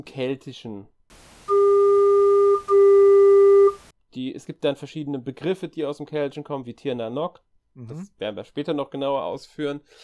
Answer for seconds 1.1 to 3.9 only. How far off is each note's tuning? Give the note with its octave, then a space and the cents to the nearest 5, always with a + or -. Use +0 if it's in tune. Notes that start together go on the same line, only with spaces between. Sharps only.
G4 +40
G4 +25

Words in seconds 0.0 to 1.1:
keltischen